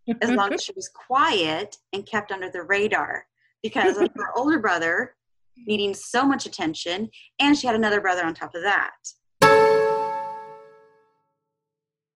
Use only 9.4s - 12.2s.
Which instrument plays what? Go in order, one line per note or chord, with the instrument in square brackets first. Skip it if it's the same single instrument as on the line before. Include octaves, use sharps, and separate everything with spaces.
[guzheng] A4 C#5